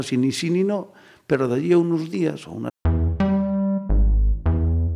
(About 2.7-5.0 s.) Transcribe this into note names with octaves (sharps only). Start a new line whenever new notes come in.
E2
G3
G#1
E2